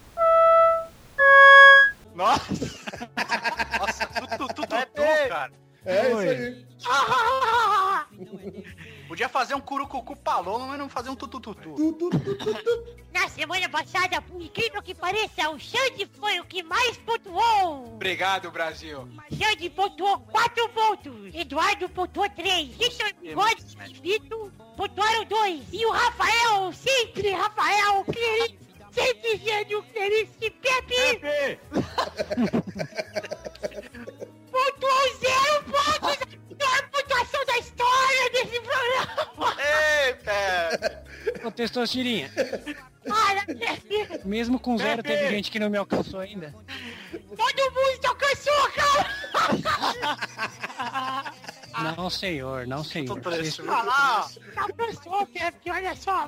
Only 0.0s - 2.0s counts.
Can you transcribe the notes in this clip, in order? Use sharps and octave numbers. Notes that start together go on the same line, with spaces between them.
E5
C#5 G#6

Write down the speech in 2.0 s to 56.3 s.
Nossa, Nossa, tu, tu, tu, tu, tu, cara. É isso aí. Podia fazer um curucucu paloma, mas não fazer um tutututu. Tu, tu, tu, tu, tu. Na semana passada, por incrível que pareça, o Xande foi o que mais pontuou. obrigado, Brasil. Xande pontuou 4 pontos. Eduardo pontuou 3. Victor Bigode e Vitor pontuaram 2. E o Rafael, sempre Rafael, Clarice, sempre gênio, Clarice Pepe, pontuou da história desse programa. Eita! Ô, Testosterinha, mesmo com zero Pepe! teve gente que não me alcançou ainda. todo mundo te alcançou, cara. Não, senhor, não, senhor. Vocês- Ah, Alcançou, Pepe, olha só.